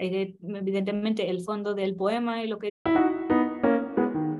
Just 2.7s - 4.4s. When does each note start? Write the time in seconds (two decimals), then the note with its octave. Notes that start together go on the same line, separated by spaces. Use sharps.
2.86 E4
2.95 D#4 F#4
3.30 B3 D#4
3.63 A#3 C#4
3.97 G#3 B3
4.14 D#3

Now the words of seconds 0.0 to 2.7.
evidentemente el fondo del poema y lo que